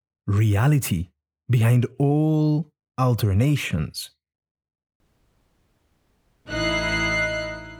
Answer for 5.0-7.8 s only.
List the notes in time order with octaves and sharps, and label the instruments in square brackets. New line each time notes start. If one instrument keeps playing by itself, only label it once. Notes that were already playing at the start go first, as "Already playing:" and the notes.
[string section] A1 D#4 E4 F#6 C7